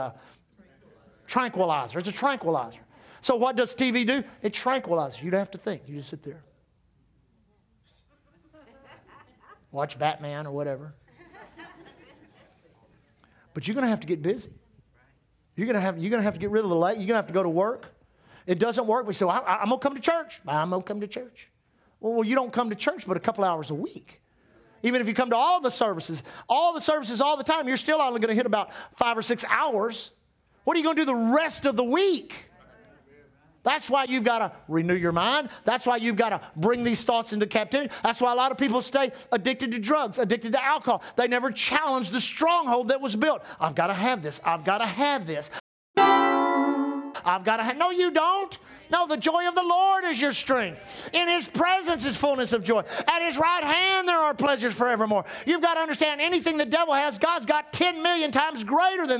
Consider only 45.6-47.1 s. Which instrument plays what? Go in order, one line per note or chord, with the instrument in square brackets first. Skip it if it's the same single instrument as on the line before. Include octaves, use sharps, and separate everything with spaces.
[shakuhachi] C#4 [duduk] F4 [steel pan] G4 [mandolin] A4 B5